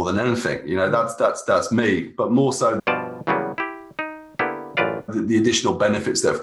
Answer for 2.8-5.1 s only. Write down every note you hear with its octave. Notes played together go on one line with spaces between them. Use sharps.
G2 B2 F3 F4 D5 A5
E2 C#3 F#3 G3 A#3 B3
E4 G4
D#4
D3 A#3 B3 E4 G4
A1 F#2 F4 B4 D5 F5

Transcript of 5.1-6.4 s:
the, the, additional benefits that have